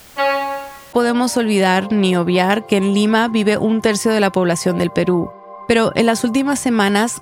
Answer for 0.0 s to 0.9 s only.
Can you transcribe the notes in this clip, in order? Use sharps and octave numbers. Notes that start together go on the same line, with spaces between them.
C#4